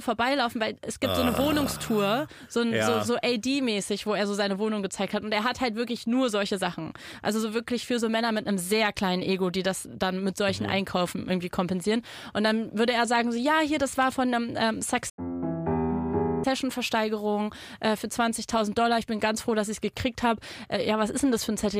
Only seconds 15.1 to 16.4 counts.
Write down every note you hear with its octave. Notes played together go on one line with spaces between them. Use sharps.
F2
E3
E2 G4
G3
E2 G#4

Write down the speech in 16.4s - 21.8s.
Succession-Versteigerung äh, für 20.000 Dollar. Ich bin ganz froh, dass ich es gekriegt habe. Äh, ja, was ist denn das für ein Zettel?